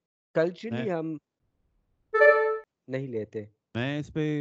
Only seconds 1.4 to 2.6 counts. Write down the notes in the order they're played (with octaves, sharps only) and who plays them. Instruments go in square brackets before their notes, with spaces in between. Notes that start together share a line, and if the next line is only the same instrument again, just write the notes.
[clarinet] A4
D5
A4